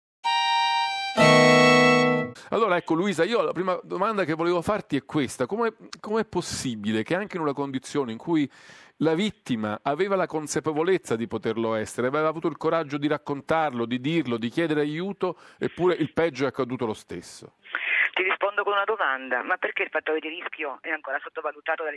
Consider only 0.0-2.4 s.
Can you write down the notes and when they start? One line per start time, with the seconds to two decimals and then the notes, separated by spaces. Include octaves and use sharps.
0.24 G5 A#5
1.17 D#3 A3 B3 D#5 E5 C#6